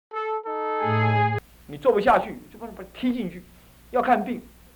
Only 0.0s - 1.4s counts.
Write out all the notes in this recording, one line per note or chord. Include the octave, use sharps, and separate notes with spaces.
A4
D#4 A4
A2 G#4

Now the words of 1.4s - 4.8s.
你坐不下去，就把你把踢进去。要看病，